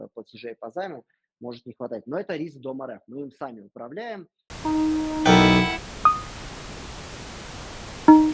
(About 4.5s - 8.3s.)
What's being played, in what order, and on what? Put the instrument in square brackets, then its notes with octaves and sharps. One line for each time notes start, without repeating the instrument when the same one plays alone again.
[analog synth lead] D#4
[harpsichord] B1 B3 [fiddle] E4 F#5 [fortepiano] A4 A#4 G5
[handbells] D#6
D#4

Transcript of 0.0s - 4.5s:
платежей по займу, может не хватать. Но это риск Дома РФ. Мы им сами управляем,